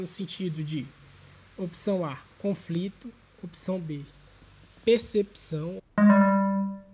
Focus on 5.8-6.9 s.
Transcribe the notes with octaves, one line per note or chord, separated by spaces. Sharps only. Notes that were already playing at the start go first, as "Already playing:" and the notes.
G#3
G3
G3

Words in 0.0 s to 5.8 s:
no sentido de opção A, conflito, opção B, percepção,